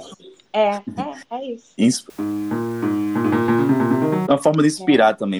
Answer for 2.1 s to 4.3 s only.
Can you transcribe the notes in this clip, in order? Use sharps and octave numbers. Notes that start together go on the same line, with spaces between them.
G#2
A#2
G#2
A#2
G#2
A#2
A#2
C#3
C3
A#2
C3
D#3
F#3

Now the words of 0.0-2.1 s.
Isso. É, é, é isso.